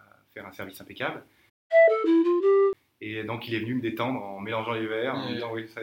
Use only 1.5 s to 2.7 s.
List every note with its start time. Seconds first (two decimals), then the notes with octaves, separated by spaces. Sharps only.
1.71 E5
1.89 A4
2.05 E4
2.24 F4
2.41 G4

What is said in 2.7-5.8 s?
Et donc il est venu me détendre en mélangeant les verres, en disant oui, ça,